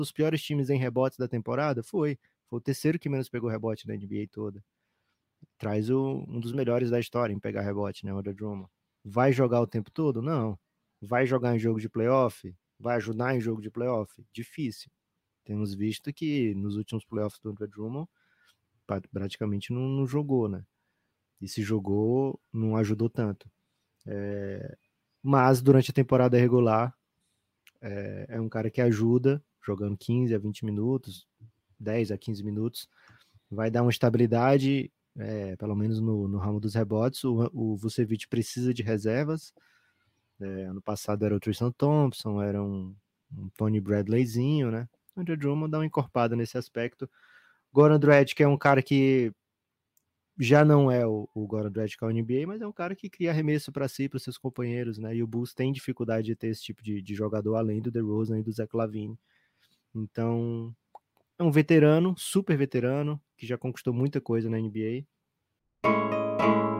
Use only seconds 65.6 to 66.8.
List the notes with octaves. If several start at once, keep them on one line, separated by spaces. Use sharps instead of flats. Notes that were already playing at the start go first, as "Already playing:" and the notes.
A2 G#3 C#4 E4 C#5
D#5
A2 G#3 C#4 E4 E5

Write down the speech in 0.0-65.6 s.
dos piores times em rebotes da temporada? Foi. Foi o terceiro que menos pegou rebote na NBA toda. Traz o, um dos melhores da história em pegar rebote, né, o Drummond. Vai jogar o tempo todo? Não. Vai jogar em jogo de playoff? Vai ajudar em jogo de playoff? Difícil. Temos visto que nos últimos playoffs do Andre Drummond praticamente não, não jogou, né? E se jogou, não ajudou tanto. É, mas durante a temporada regular, é, é, um cara que ajuda, jogando 15 a 20 minutos, 10 a 15 minutos, vai dar uma estabilidade, é, pelo menos no, no, ramo dos rebotes. O, o Vucevic precisa de reservas. É, ano passado era o Tristan Thompson, era um, um Tony Bradleyzinho, né? O Andrew Drummond dá uma encorpada nesse aspecto. Goran Dragic é um cara que já não é o, o Goran Dragic ao NBA, mas é um cara que cria arremesso para si, para seus companheiros, né? E o Bulls tem dificuldade de ter esse tipo de, de jogador além do DeRozan e do Zach Lavine. Então, é um veterano, super veterano, que já conquistou muita coisa na NBA